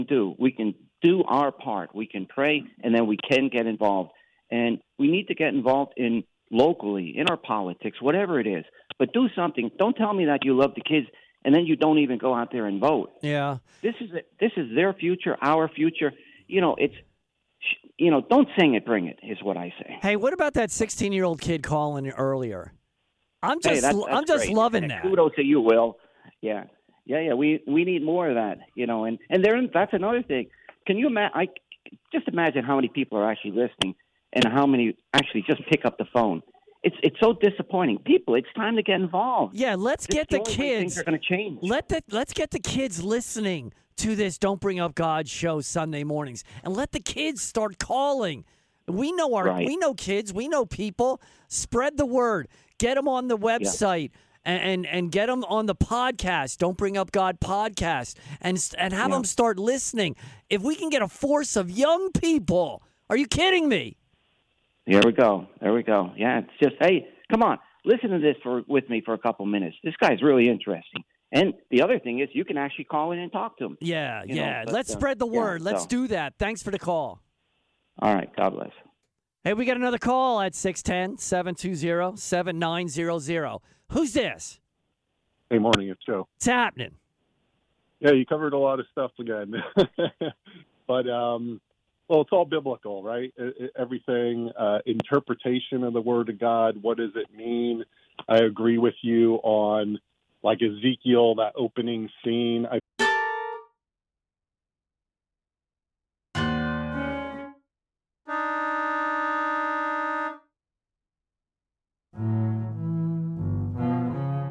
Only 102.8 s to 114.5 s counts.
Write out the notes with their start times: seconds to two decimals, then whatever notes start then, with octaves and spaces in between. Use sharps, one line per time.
102.99 A4 A#4 D6
106.35 D#2 C5 D5 F#5 C6
106.93 C#4
108.28 D4 D#4
112.15 A2 F#3
112.73 E3
113.36 G1
113.77 B2 F3
114.12 C#3 F3